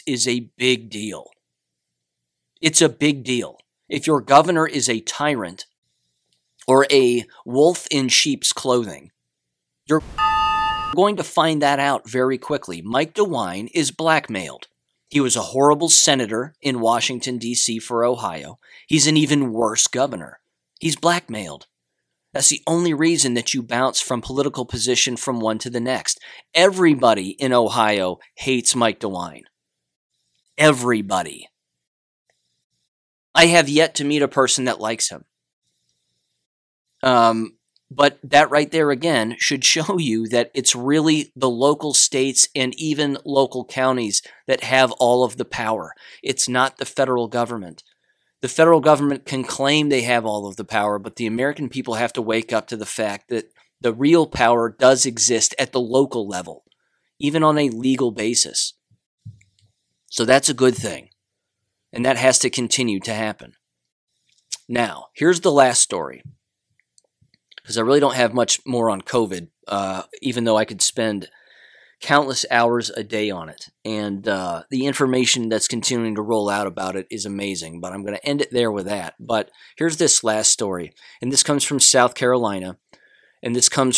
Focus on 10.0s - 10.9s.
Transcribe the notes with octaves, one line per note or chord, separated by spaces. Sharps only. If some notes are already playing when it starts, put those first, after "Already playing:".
A5 D#6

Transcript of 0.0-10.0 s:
is a big deal. It's a big deal. If your governor is a tyrant or a wolf in sheep's clothing you're